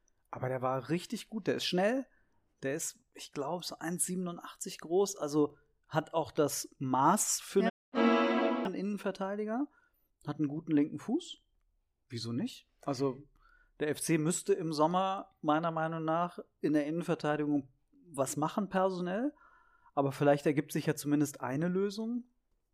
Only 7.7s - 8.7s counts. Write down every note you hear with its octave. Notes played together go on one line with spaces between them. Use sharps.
A#3 B3 C#4 E4 F4